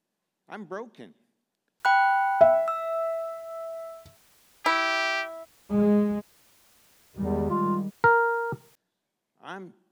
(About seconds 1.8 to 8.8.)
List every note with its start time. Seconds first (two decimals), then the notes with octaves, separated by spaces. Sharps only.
1.85 G5 B5 F#6
2.41 E5
2.68 E6
4.66 E4 G4
5.76 G#3
7.17 E2 D#3 G3 G#3
7.50 F4
8.04 A#4